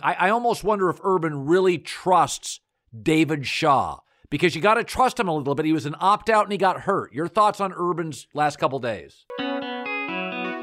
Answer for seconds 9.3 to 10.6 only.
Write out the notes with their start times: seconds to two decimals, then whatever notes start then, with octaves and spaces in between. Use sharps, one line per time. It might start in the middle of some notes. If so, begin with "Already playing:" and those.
Already playing: B4 C#5
9.39 B3 C#4
9.62 B3
9.86 G#4
10.08 F#3 E4
10.32 B3
10.44 F#4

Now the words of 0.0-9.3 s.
I, I almost wonder if Urban really trusts David Shaw because you got to trust him a little bit. He was an opt out and he got hurt. Your thoughts on Urban's last couple days?